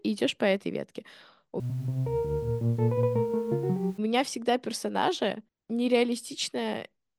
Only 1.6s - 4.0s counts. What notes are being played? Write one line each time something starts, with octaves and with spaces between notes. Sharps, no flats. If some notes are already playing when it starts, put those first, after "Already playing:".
Already playing: B2
C3
C3
D2 A#4
D2
A#2
A#2
A#2 A4
B4
A#2
B4
A3 A#4
A3
C#3 F4
F#4
F#3
G4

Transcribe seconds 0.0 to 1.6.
и идешь по этой ветке. У